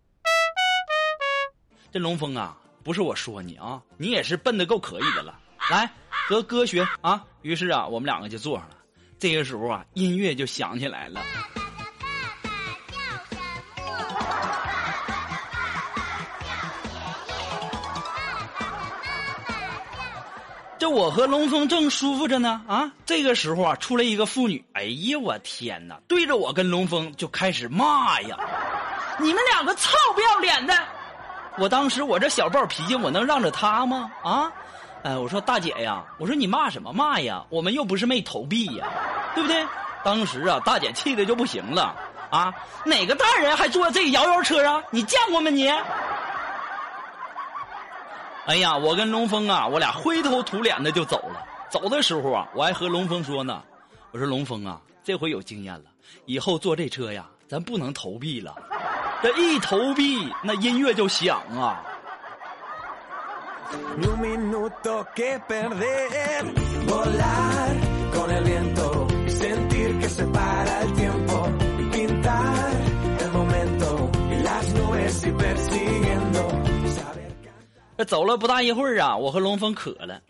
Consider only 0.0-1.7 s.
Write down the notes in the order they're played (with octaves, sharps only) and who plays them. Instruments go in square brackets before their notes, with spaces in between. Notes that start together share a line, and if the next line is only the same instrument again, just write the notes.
[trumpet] E5
F#5
D#5
C#5